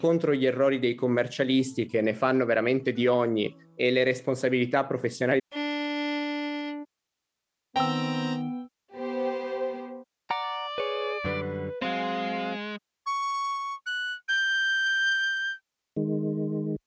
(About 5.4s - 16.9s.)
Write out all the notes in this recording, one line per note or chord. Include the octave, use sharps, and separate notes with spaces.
D4
D#3 B3 C4 G5 A#5 E6
B3 G4 C5
D5 F#5 A#5
G#4 B4 C#5
F#2 D3 G3 B4
F#3 G#3 C4 F5
C#6
F#6
G6
D#3 G#3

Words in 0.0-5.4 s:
contro gli errori dei commercialisti che ne fanno veramente di ogni e le responsabilità professionali